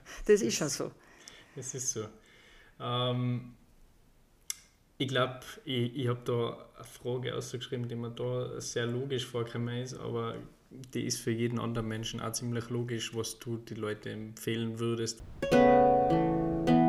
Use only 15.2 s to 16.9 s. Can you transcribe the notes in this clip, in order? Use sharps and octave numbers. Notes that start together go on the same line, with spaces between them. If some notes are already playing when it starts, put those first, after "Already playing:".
C#5
C#3 A3 B3 B4
E3 A3
E3 B3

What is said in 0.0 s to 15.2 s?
Das ist schon so. das ist so. Ähm, ich glaube, ich, ich habe da eine Frage ausgeschrieben, die mir da sehr logisch vorgekommen ist, aber die ist für jeden anderen Menschen auch ziemlich logisch, was du die Leute empfehlen würdest,